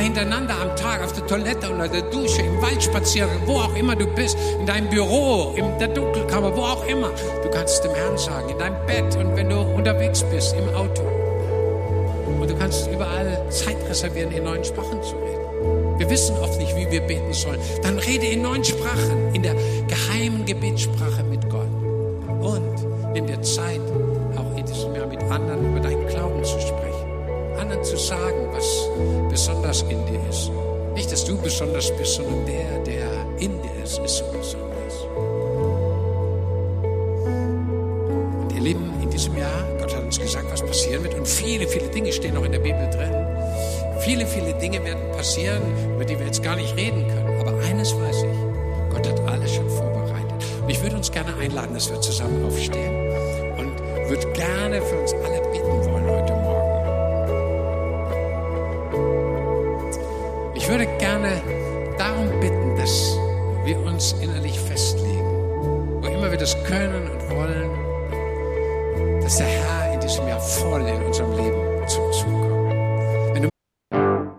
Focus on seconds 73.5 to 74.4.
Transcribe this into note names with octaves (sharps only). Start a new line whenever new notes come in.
G1 G2 D3